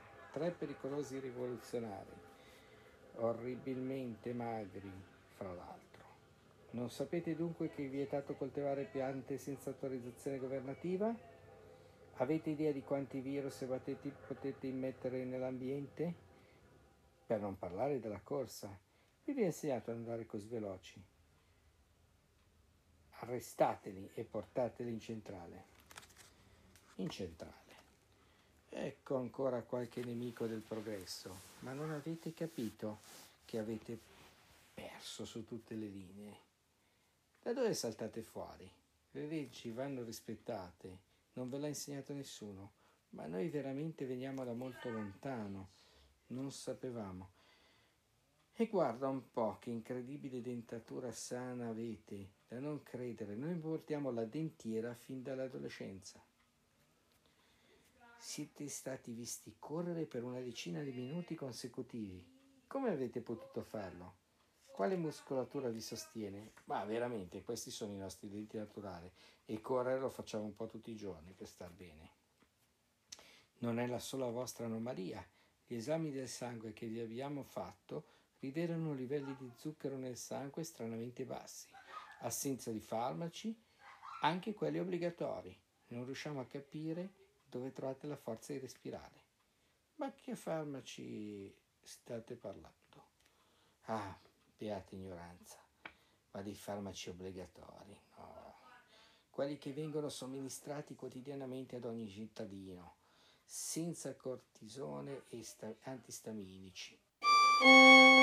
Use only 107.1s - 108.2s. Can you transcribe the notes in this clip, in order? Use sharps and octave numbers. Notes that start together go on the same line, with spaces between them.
D6
C4 C#6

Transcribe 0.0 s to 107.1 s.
tre pericolosi rivoluzionari, orribilmente magri, fra l'altro. Non sapete dunque che è vietato coltivare piante senza autorizzazione governativa? Avete idea di quanti virus potete, potete immettere nell'ambiente? Per non parlare della corsa. Vi vi ho insegnato ad andare così veloci. Arrestateli e portateli in centrale. In centrale. Ecco ancora qualche nemico del progresso, ma non avete capito che avete perso su tutte le linee. Da dove saltate fuori? Le leggi vanno rispettate non ve l'ha insegnato nessuno, ma noi veramente veniamo da molto lontano, non sapevamo. E guarda un po' che incredibile dentatura sana avete, da non credere, noi portiamo la dentiera fin dall'adolescenza. Siete stati visti correre per una decina di minuti consecutivi. Come avete potuto farlo? Quale muscolatura vi sostiene? Ma veramente, questi sono i nostri denti naturali e correre lo facciamo un po' tutti i giorni per star bene. Non è la sola vostra anomalia. Gli esami del sangue che vi abbiamo fatto rivelano livelli di zucchero nel sangue stranamente bassi, assenza di farmaci, anche quelli obbligatori. Non riusciamo a capire dove trovate la forza di respirare. Ma che farmaci state parlando? Ah, beata ignoranza, ma dei farmaci obbligatori, no. Quelli che vengono somministrati quotidianamente ad ogni cittadino, senza cortisone e sta- antistaminici.